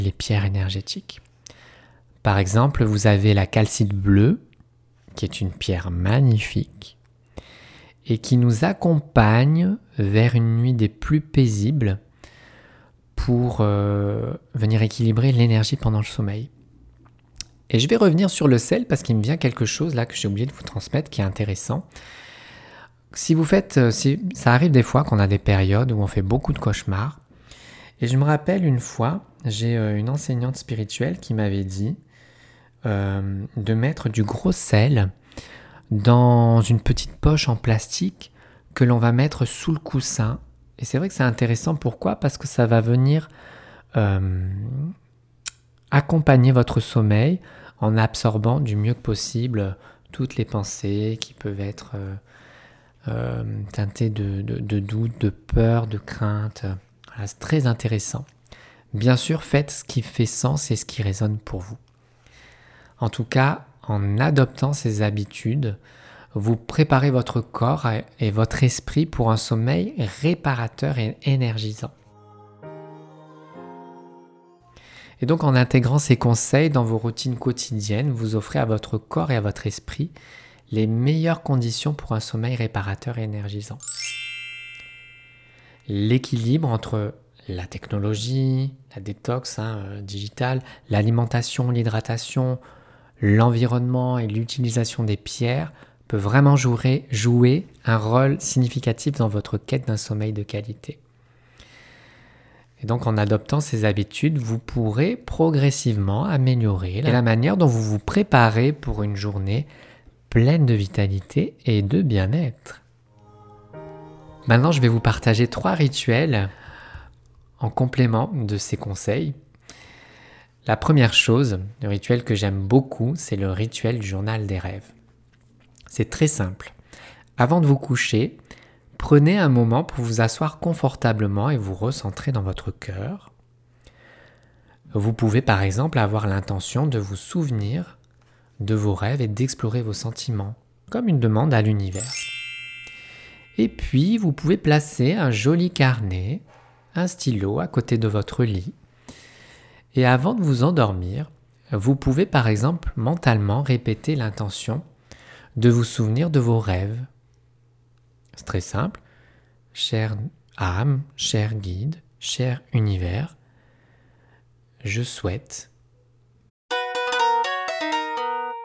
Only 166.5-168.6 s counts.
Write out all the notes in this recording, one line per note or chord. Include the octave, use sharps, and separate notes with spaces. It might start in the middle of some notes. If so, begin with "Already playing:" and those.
F#4 B4
B4
B3
B4
A#4
F#4 C#5
E5
D#4
A#4
B3